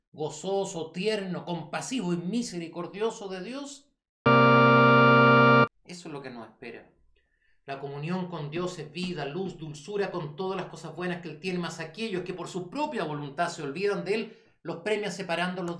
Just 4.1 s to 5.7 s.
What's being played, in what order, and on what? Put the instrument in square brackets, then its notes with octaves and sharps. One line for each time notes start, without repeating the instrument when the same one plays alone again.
[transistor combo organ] C3 A#3 A#4 D5 D6 F6